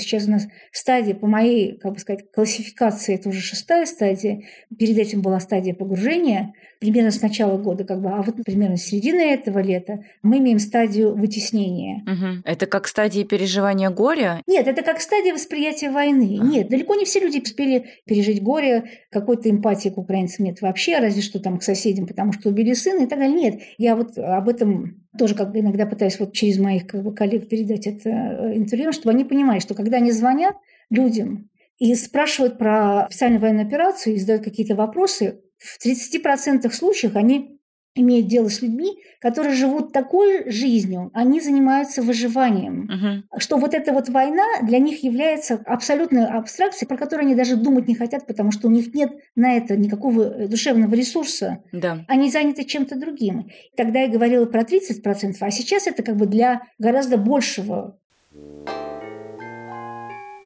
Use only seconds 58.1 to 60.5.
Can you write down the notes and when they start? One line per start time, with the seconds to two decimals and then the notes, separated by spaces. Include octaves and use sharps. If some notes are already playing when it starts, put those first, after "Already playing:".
58.33 D2
58.67 E3 D#4 G4 A4 C5 E5
59.01 A2 E4 G#4
59.39 A#2 A5 G6 C7
59.68 F#5 G#5 C6
60.10 G4 D7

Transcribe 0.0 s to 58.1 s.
сейчас у нас стадия, по моей, как бы сказать, классификации, это уже шестая стадия. Перед этим была стадия погружения, примерно с начала года, как бы, а вот примерно с середины этого лета мы имеем стадию вытеснения. Угу. Это как стадия переживания горя? Нет, это как стадия восприятия войны. А. Нет, далеко не все люди успели пережить горе, какой-то эмпатии к украинцам нет вообще, разве что там к соседям, потому что убили сына и так далее. Нет, я вот об этом тоже как иногда пытаюсь вот через моих как бы, коллег передать это э, интервью, чтобы они понимали, что когда они звонят людям и спрашивают про специальную военную операцию и задают какие-то вопросы, в 30% случаев они имеют дело с людьми, которые живут такой жизнью, они занимаются выживанием. Угу. Что вот эта вот война для них является абсолютной абстракцией, про которую они даже думать не хотят, потому что у них нет на это никакого э, душевного ресурса. Да. Они заняты чем-то другим. Тогда я говорила про 30%, а сейчас это как бы для гораздо большего